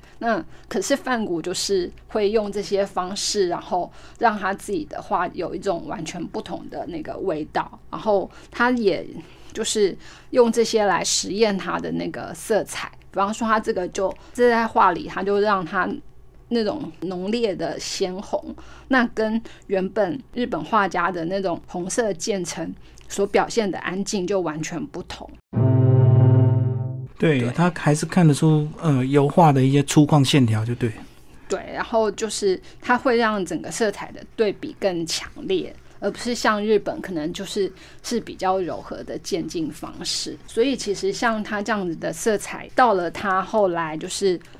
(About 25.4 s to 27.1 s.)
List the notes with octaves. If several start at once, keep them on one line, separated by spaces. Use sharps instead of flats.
A2 C3